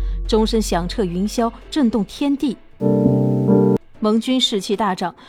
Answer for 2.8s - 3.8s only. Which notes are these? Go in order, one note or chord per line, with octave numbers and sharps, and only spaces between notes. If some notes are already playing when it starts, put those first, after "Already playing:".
Already playing: C3 G3 A#3 D4 A4
C3
G3 A#3 D4 A4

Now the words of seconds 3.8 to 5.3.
盟军士气大涨，